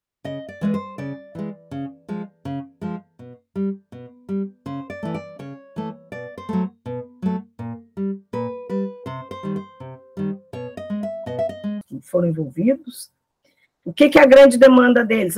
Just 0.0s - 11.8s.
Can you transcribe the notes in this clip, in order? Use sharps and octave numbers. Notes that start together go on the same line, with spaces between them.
C#3 D#5
D5
E3 G#3 B4
C5
C#3 D5
E3 G#3
C#3
F3 G#3
C#3
F3 G#3
B2
G3
B2
G3
C#3 C5
D5
E3 A3
D5
C#3 C#5
E3 A3
B2 D5
C5
F#3 A3
B2
F#3 A3
A#2
G3
A#2 B4
G3 B4
C3 C5
C5
D#3 G3
C5
C3
D#3 G3
B2 C#5
D#5
G#3
E5
B2 D#5
E5
D#5
G#3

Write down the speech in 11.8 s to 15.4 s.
que foram envolvidos. O que, que é a grande demanda deles?